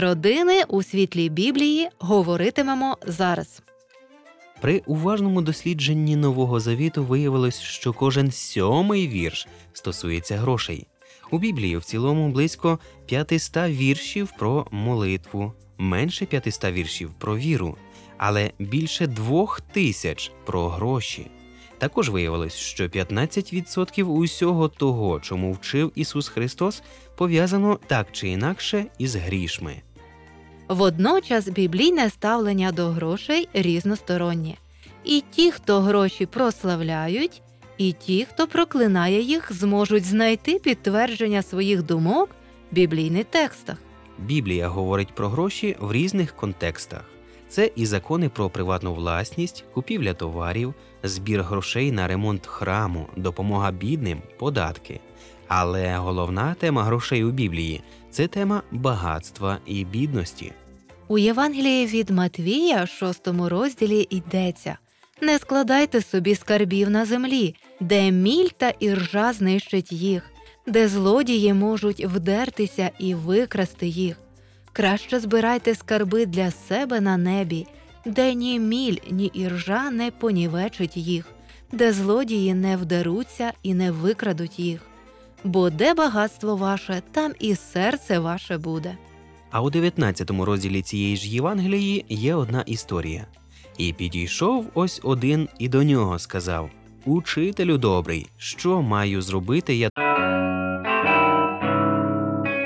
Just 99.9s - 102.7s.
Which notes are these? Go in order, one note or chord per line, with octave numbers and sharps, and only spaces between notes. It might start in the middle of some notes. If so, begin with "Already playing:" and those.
D3 E4
F#2 C#4
A3 C4 G4
G2 D#3 F#3 E4 G5
G#2 C#3 E3
C#4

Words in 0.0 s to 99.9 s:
родини у світлі Біблії говоритимемо зараз. При уважному дослідженні Нового Завіту виявилось, що кожен сьомий вірш стосується грошей. У Біблії в цілому близько 500 віршів про молитву, менше 500 віршів про віру, але більше двох тисяч про гроші. Також виявилось, що 15% усього того, чому вчив Ісус Христос, пов'язано так чи інакше із грішми. Водночас біблійне ставлення до грошей різностороннє. І ті, хто гроші прославляють, і ті, хто проклинає їх, зможуть знайти підтвердження своїх думок в біблійних текстах. Біблія говорить про гроші в різних контекстах. Це і закони про приватну власність, купівля товарів, збір грошей на ремонт храму, допомога бідним, податки. Але головна тема грошей у Біблії це тема багатства і бідності. У Євангелії від Матвія, 6 розділі йдеться Не складайте собі скарбів на землі, де міль та іржа знищать їх, де злодії можуть вдертися і викрасти їх. Краще збирайте скарби для себе на небі, де ні міль, ні іржа не понівечить їх, де злодії не вдеруться і не викрадуть їх. Бо де багатство ваше, там і серце ваше буде. А у 19 розділі цієї ж Євангелії є одна історія. І підійшов ось один і до нього сказав: Учителю добрий, що маю зробити я